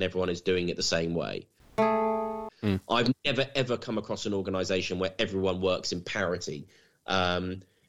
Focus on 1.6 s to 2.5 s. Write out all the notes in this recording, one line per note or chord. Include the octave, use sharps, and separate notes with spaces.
A3 G#4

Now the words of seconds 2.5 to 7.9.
Mm. I've never ever come across an organization where everyone works in parity. Um,